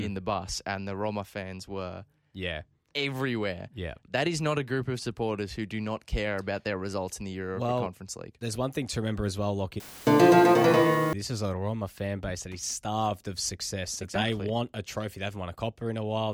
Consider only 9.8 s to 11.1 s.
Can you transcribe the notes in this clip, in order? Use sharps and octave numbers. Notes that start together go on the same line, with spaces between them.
D3
F3
F3
F3
D#3
E3
D#3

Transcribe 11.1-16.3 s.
This is a Roma fan base that is starved of success. That they want a trophy. They haven't won a Coppa in a while.